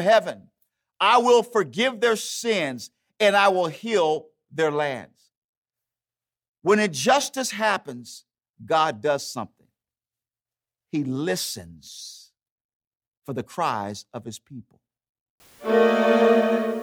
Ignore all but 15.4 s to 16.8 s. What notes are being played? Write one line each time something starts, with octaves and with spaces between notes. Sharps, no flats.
A3 A#3 F#4 D5 D#5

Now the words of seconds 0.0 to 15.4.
heaven. I will forgive their sins and I will heal their lands. When injustice happens, God does something. He listens for the cries of his people.